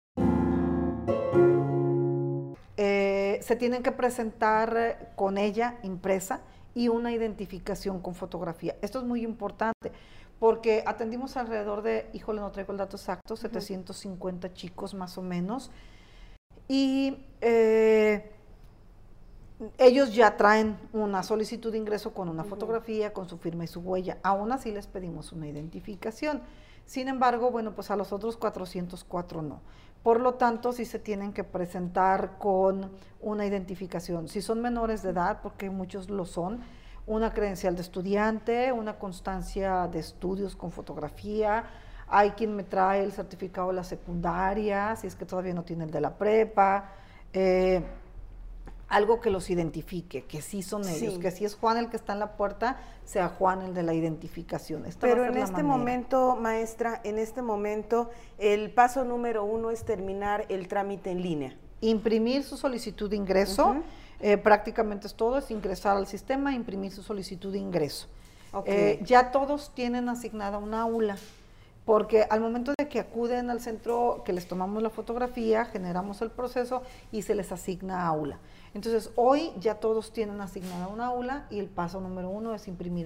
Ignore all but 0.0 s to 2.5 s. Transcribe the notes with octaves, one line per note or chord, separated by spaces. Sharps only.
D#2 A2 F3 C4
A4 C5 C#5 E5
C#3 F4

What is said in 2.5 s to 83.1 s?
eh, se tienen que presentar con ella impresa y una identificación con fotografía. Esto es muy importante porque atendimos alrededor de, híjole, no traigo el dato exacto, 750 chicos más o menos. Y eh, ellos ya traen una solicitud de ingreso con una fotografía, con su firma y su huella. Aún así les pedimos una identificación. Sin embargo, bueno, pues a los otros 404 no. Por lo tanto, sí se tienen que presentar con una identificación. Si son menores de edad, porque muchos lo son, una credencial de estudiante, una constancia de estudios con fotografía. Hay quien me trae el certificado de la secundaria, si es que todavía no tiene el de la prepa. Eh, algo que los identifique, que sí son ellos, que si es Juan el que está en la puerta, sea Juan el de la identificación. Pero en este momento, maestra, en este momento, el paso número uno es terminar el trámite en línea. Imprimir su solicitud de ingreso, eh, prácticamente es todo, es ingresar al sistema, imprimir su solicitud de ingreso. Eh, ya todos tienen asignada una aula porque al momento de que acuden al centro, que les tomamos la fotografía, generamos el proceso y se les asigna aula. Entonces, hoy ya todos tienen asignada una aula y el paso número uno es imprimir